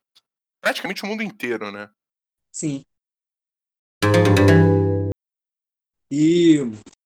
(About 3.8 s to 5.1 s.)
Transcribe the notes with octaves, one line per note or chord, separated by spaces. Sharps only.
G#2
F3
G2
G2
E3